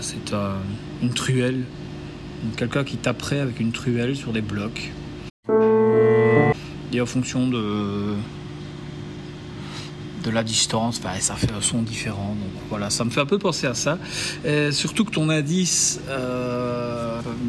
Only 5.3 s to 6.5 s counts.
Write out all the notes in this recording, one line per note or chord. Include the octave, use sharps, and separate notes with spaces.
A#2 A3
A3
D3